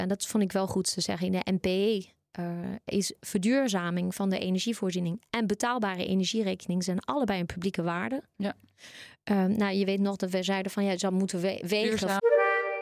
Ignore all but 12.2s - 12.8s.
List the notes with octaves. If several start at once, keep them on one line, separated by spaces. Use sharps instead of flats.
A#4
D5
G4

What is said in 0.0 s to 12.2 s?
En dat vond ik wel goed. Ze zeggen in de NPE uh, is verduurzaming van de energievoorziening en betaalbare energierekening zijn allebei een publieke waarde. Ja. Uh, nou, je weet nog dat we zeiden van ja, zou moeten we wegen Duurzaam,